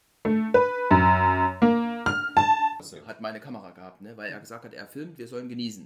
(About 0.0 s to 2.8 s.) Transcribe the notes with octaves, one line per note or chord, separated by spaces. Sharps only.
A3
B4
F#2
A#3
F6
A5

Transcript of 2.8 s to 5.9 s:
Sebastian. Hat meine Kamera gehabt, ne? weil er gesagt hat, er filmt, wir sollen genießen.